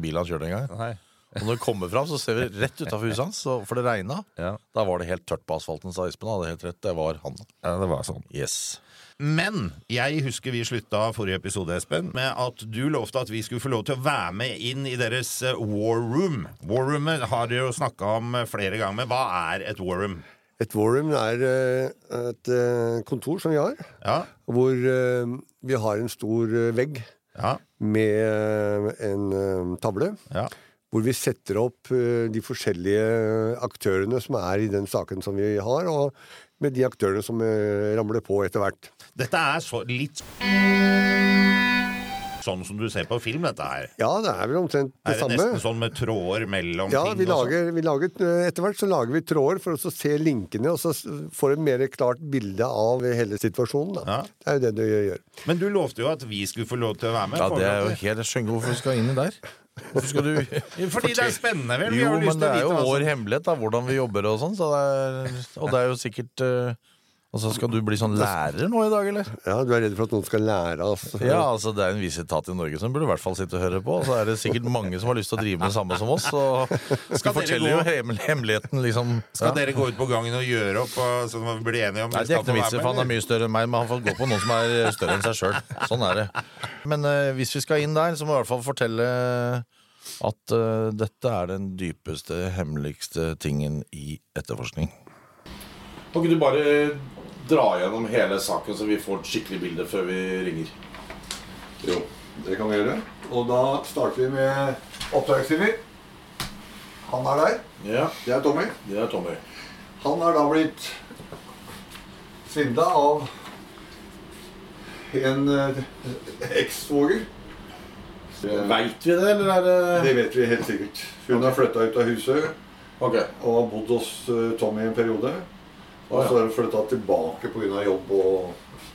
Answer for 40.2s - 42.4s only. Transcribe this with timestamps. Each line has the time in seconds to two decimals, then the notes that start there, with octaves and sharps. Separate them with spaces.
40.41 G3 B3
41.98 G5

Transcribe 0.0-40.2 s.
bil han kjørte engang. Og når vi kommer fram, så ser vi rett utafor huset hans, for det regna. Ja. Da var det helt tørt på asfalten, sa Espen. Hadde helt rett. Det var han. ja, det var sånn. Yes. Men jeg husker vi slutta forrige episode, Espen, med at du lovte at vi skulle få lov til å være med inn i deres eh, war room. War roomet har dere jo snakka om eh, flere ganger. Men hva er et war room? Et war room er eh, et kontor som vi har, Ja, hvor vi har en stor vegg ja, med en eh, tavle. ja. Hvor vi setter opp eh, de forskjellige aktørene som er i den saken som vi har, og med de aktørene som eh, ramler på etter hvert. Dette er så, litt